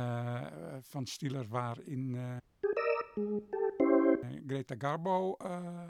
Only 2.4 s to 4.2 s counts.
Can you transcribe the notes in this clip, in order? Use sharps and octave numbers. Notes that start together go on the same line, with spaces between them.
G4 G#4
A#4 D5 D#5 E6
G#3
G4 A4
C#4 E4 G4 C5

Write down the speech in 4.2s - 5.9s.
Greta Garbo